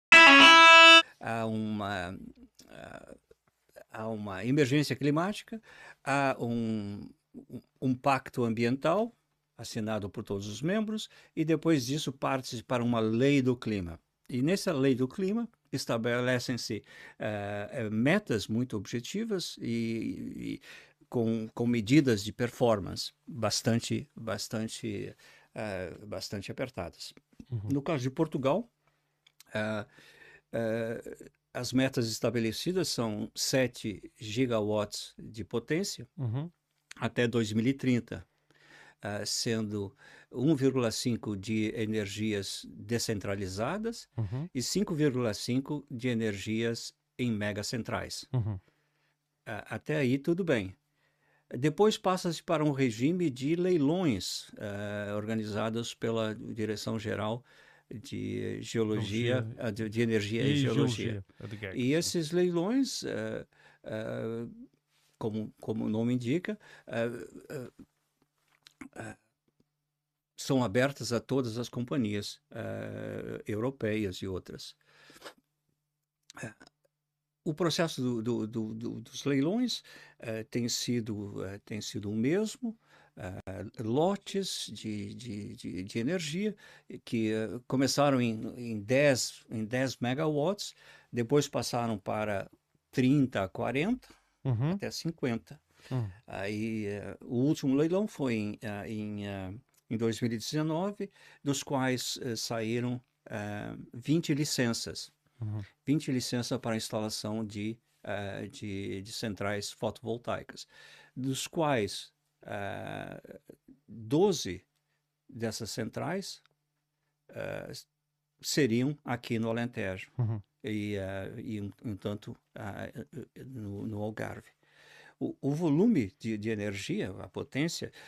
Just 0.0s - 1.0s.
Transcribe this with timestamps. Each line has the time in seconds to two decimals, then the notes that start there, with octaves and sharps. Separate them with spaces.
0.13 E4
0.27 C#4
0.40 E4